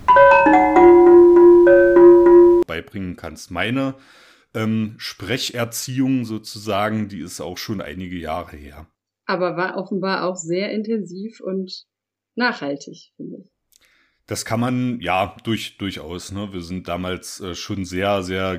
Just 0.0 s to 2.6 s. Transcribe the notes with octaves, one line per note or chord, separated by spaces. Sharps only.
B5
C#5
A#5
D#4
F#5
F4 F#5
F4
F4
C#5
F4
F4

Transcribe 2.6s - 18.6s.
beibringen kannst. Meine ähm, Sprecherziehung sozusagen, die ist auch schon einige Jahre her. Aber war offenbar auch sehr intensiv und nachhaltig, finde ich. Das kann man, ja, durch, durchaus. Ne? Wir sind damals äh, schon sehr, sehr